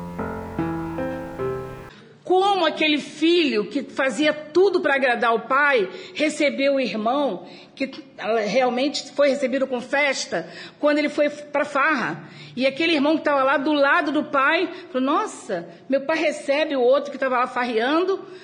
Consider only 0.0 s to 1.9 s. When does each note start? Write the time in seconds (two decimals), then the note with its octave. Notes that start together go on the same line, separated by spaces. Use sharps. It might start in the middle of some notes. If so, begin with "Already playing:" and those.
Already playing: F2
0.19 F1
0.58 E3
0.98 C4
1.39 C3